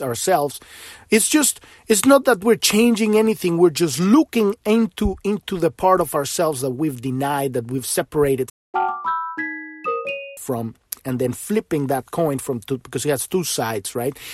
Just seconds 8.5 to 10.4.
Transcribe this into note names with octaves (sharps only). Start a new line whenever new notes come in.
F#4 F#5 G5 A5 D6 F6
D6
B5 E6 G6
D#4 G#6 B6
A#4 C5 D#6 E7
C#5 D#7 F7